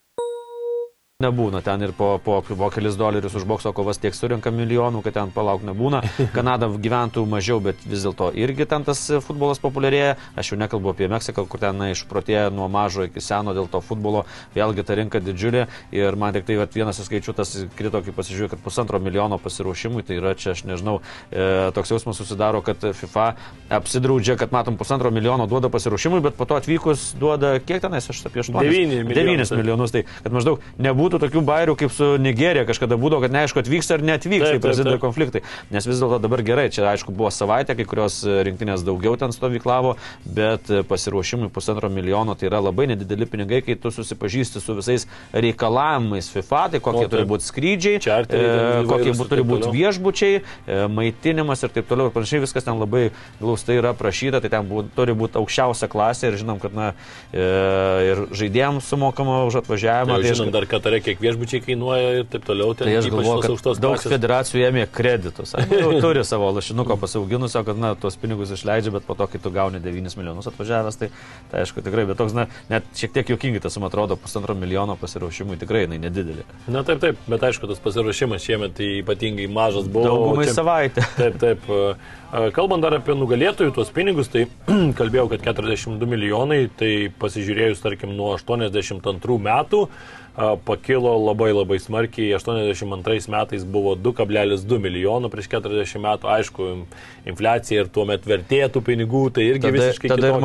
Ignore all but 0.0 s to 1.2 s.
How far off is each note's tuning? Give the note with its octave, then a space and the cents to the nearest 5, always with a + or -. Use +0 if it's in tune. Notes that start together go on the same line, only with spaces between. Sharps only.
A#4 +35